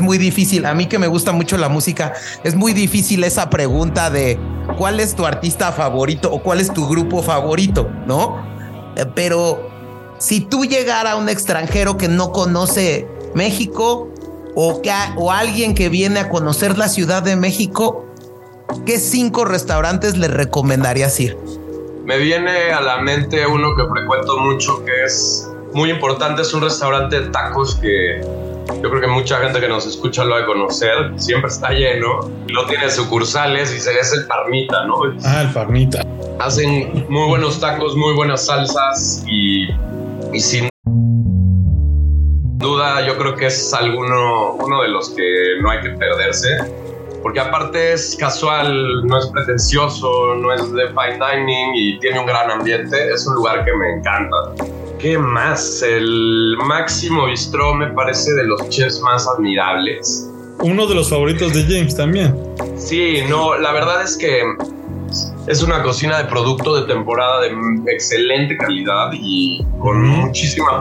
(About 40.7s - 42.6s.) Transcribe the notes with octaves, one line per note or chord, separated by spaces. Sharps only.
A#2 A#3
F#2 F#3
D2 D3
B2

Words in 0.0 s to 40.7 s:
muy difícil. A mí que me gusta mucho la música, es muy difícil esa pregunta de cuál es tu artista favorito o cuál es tu grupo favorito, ¿no? Eh, pero si tú llegara a un extranjero que no conoce México o, que, o alguien que viene a conocer la Ciudad de México, ¿qué cinco restaurantes le recomendarías ir? Me viene a la mente uno que frecuento mucho que es muy importante, es un restaurante de tacos que yo creo que mucha gente que nos escucha lo ha de conocer, siempre está lleno, no tiene sucursales y es el Parmita, ¿no? Ah, el Parmita. Hacen muy buenos tacos, muy buenas salsas y, y sin